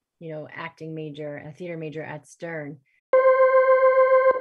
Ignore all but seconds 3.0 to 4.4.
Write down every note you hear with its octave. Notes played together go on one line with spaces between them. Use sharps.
C5